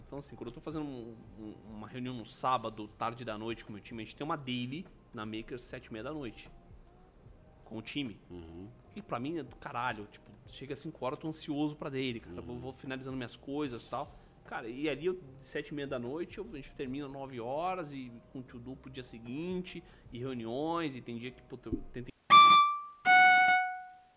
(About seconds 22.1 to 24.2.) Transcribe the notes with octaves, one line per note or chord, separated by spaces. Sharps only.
D6
F#5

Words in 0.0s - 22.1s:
Então, assim, quando eu tô fazendo um- um- uma reunião no sábado, tarde da noite com o meu time, a gente tem uma daily na Maker, sete e meia da noite. Com o time. E pra mim é do caralho. Tipo, chega às 5 horas, eu tô ansioso pra daily, cara. Eu Vou, vou finalizando minhas coisas e tal. Cara, e ali, eu, 7 e meia da noite, eu- a gente termina 9 horas e com to-do pro dia seguinte, e reuniões, e tem dia que puta, eu tento